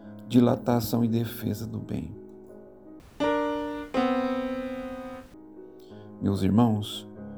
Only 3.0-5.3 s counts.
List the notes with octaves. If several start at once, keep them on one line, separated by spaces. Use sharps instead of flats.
D4 A#4
B3 C4